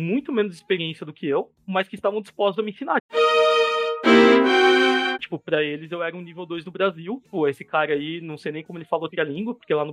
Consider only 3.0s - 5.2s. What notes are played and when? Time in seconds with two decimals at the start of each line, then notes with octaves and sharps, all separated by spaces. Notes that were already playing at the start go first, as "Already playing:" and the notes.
3.13 A#4 D#5
4.04 A#3 C4 D#4 E4 G4 A#4
4.45 C4 F#4 G5